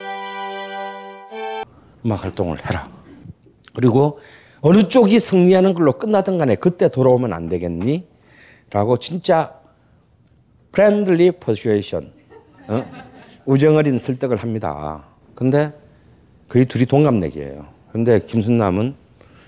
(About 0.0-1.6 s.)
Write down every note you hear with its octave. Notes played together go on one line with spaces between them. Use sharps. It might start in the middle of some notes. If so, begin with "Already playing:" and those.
Already playing: G3 G4 B4 G5
A3 A4 G5